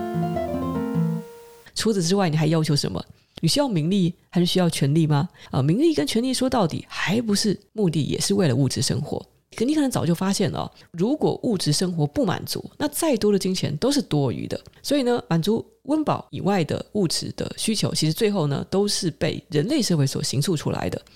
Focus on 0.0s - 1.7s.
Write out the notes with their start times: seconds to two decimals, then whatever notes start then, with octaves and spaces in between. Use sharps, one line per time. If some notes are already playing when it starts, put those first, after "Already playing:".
Already playing: A3 F4
0.14 E3
0.22 F5
0.34 E2 E5
0.48 D5
0.54 C4
0.62 C5
0.74 A3 A#4
0.94 E3